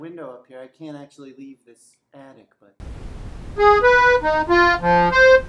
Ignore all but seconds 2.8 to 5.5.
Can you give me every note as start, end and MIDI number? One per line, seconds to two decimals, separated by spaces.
3.59 3.78 68
3.83 4.16 71
4.23 4.42 63
4.49 4.74 65
4.81 5.09 53
5.12 5.35 72